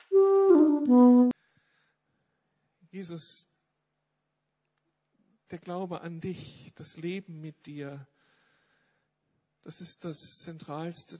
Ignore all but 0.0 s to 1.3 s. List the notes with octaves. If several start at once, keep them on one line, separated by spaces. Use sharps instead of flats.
G4
F4
D4
D#4
D4
B3